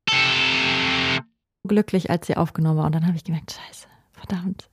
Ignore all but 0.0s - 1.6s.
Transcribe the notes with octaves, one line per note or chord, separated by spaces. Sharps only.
C3 A4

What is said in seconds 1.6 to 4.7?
glücklich, als sie aufgenommen war. Und dann habe ich gemerkt, scheiße, verdammt,